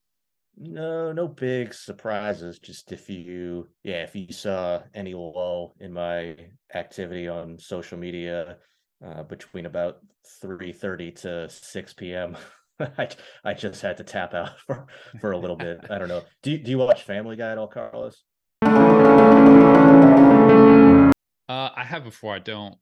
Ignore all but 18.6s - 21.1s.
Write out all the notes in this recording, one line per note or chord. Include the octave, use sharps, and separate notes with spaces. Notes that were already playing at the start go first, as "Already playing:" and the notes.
D3 A3
C#3
E3
D3
C#4
C#3
C#3 A3
D3
E3
D3
E3
C#3
D3 E3
C#3
E3
C3
E3
C#3
A3
A3
C#4
F2